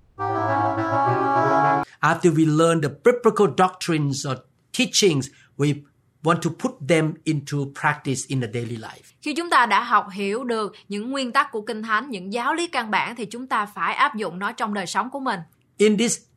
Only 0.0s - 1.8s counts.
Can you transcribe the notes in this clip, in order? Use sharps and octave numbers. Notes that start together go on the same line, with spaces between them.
G#2 G4
A2
G#2 E4
A2 C#4
G#2
E4
A2 E4
A#2 C#4
B2 G4
C#4
B2 E4
C#3
D3 C#4
D3 E4